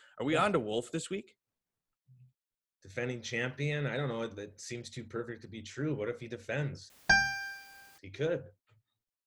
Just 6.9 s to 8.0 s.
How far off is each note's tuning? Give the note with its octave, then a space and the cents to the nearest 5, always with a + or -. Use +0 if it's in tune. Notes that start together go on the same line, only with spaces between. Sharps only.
G5 +15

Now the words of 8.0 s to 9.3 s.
He could.